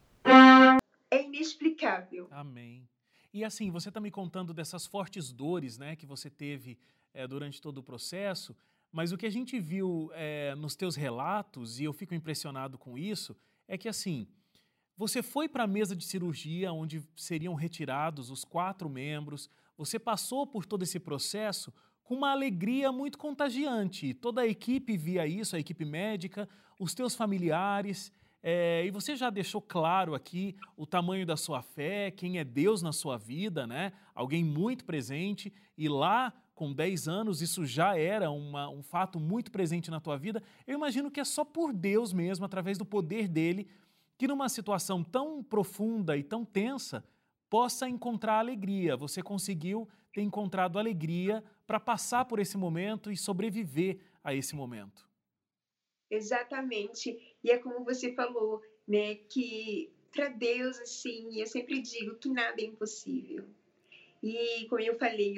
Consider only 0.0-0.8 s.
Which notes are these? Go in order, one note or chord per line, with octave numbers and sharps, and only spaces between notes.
C4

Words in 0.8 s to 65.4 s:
é inexplicável. Amém. E assim, você está me contando dessas fortes dores né, que você teve é, durante todo o processo, mas o que a gente viu é, nos teus relatos, e eu fico impressionado com isso, é que assim, você foi para a mesa de cirurgia onde seriam retirados os quatro membros, você passou por todo esse processo com uma alegria muito contagiante. Toda a equipe via isso, a equipe médica, os teus familiares. É, e você já deixou claro aqui o tamanho da sua fé, quem é Deus na sua vida, né? Alguém muito presente. E lá, com 10 anos, isso já era uma, um fato muito presente na tua vida. Eu imagino que é só por Deus mesmo, através do poder dele, que numa situação tão profunda e tão tensa, possa encontrar alegria. Você conseguiu ter encontrado alegria para passar por esse momento e sobreviver a esse momento. Exatamente. E é como você falou, né, que para Deus, assim, eu sempre digo que nada é impossível. E, como eu falei,